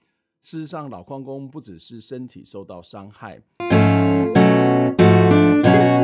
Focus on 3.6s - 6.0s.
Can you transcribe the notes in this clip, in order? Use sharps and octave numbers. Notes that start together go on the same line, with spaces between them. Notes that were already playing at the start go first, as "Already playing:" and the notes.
Already playing: F4
G#2 F3 A3 C#4
B2 F#3 A3 C#4
G#2 F3 A3 F#4
D4
B2 F#3 C#4 F4
G#4
F#4